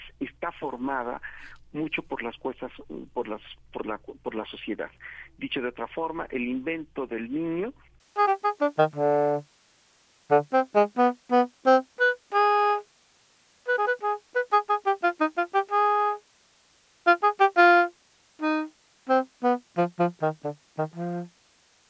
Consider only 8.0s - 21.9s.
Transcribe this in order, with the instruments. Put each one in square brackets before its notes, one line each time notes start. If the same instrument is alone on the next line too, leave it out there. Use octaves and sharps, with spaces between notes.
[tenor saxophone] G#4
G4
G#4
D4
D#3
D3
D3
C4
G#3
B3
B3
C4
B4
G#4
B4
G#4
B4
G#4
B4
G#4
G#4
G4
F4
D#4
F4
G4
G#4
F4
G#4
G4
F4
D#4
C4
B3
F3
F3
D#3
D3
D#3
F3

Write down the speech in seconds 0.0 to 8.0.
está formada mucho por las cuestas por las por la por la sociedad. Dicho de otra forma el invento del niño